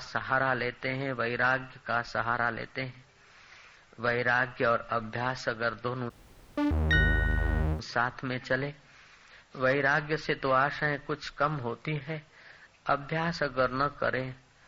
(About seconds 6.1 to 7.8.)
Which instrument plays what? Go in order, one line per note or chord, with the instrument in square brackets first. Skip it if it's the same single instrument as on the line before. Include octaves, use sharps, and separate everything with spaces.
[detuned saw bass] D4
D#2
[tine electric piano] G#1 F#6 A#6